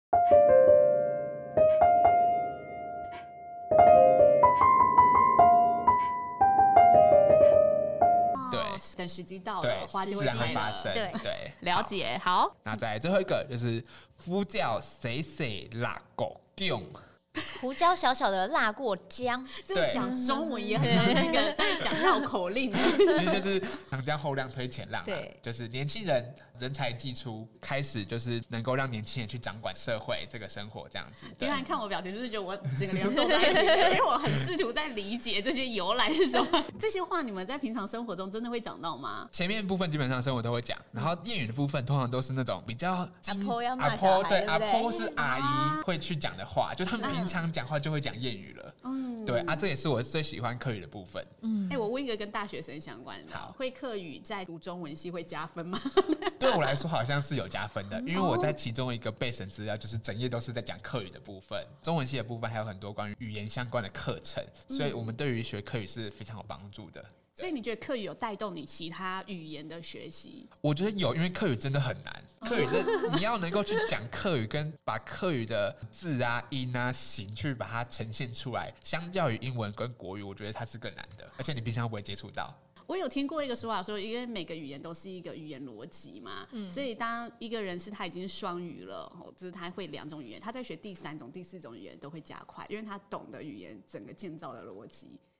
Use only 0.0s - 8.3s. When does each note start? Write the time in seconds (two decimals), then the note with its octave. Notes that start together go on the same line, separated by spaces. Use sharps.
0.13 F5
0.31 D5
0.49 C5
0.67 D5
1.57 D#5
1.81 F5
2.05 F5
3.71 D#5
3.79 F5
3.87 D#5
3.95 C5
4.19 D5
4.43 B5
4.61 C6
4.80 B5
4.98 B5
5.15 C6
5.39 F5
5.87 B5
6.41 G5
6.58 G5
6.76 F5
6.94 D#5
7.12 D5
7.30 D#5
7.41 D5
7.52 D#5
8.01 F5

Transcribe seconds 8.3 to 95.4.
对，等时机到了，花就会自然发生。对，了解。好，那再最后一个就是呼叫谁谁拉狗用。胡椒小小的辣过姜， 这个讲中文也很像那个在讲绕口令。其实就是长江后浪推前浪，对，就是年轻人人才辈出，开始就是能够让年轻人去掌管社会这个生活这样子。你看看我表情，就是觉得我整个脸皱在一起，因为我很试图在理解这些由来是什么。这些话你们在平常生活中真的会讲到吗？前面部分基本上生活都会讲，然后谚语的部分通常都是那种比较阿婆要骂小孩，对，阿婆是阿姨会去讲的话，就他们。平常讲话就会讲谚语了，嗯，对啊，这也是我最喜欢课语的部分。嗯，哎，我问一个跟大学生相关的，好，会客语在读中文系会加分吗？对我来说好像是有加分的，因为我在其中一个备审资料就是整页都是在讲课语的部分，中文系的部分还有很多关于语言相关的课程，所以我们对于学客语是非常有帮助的。所以你觉得课语有带动你其他语言的学习？我觉得有，因为课语真的很难。课语的你要能够去讲课语，跟把课语的字啊、音啊、形去把它呈现出来，相较于英文跟国语，我觉得它是更难的。而且你平常不会接触到。我有听过一个说法，说因为每个语言都是一个语言逻辑嘛，嗯，所以当一个人是他已经双语了，就是他会两种语言，他在学第三种、第四种语言都会加快，因为他懂得语言整个建造的逻辑。